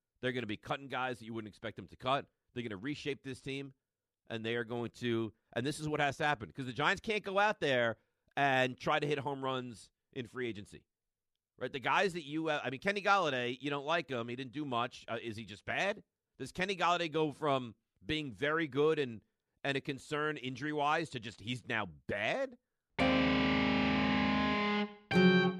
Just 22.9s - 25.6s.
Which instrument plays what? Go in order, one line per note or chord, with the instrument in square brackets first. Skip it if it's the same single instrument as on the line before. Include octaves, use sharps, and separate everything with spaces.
[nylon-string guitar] D#2 C4 F5 [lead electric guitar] G#3 D5
[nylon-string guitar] C#3 F3 F#3 [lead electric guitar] G5